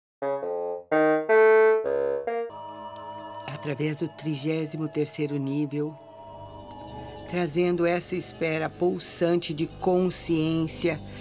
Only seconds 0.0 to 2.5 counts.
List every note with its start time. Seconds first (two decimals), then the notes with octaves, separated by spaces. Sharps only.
0.22 C#3
0.42 F2
0.91 D#3
1.29 A3
1.84 C#2
2.27 A#3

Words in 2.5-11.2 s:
através do 33º nível, trazendo essa esfera pulsante de consciência